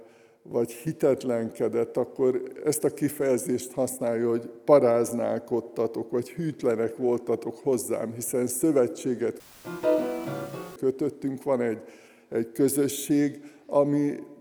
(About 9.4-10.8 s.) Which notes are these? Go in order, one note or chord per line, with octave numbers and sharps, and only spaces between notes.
E3 F3 F4
D#4 F4 A4 B4 D5 D#5
G2 F#3 B3 E4
A2 C#3 G3 F4 F#5
F3 F#4 G#4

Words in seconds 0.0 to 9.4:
vagy hitetlenkedett, akkor ezt a kifejezést használja, hogy paráználkodtatok, vagy hűtlenek voltatok hozzám, hiszen szövetséget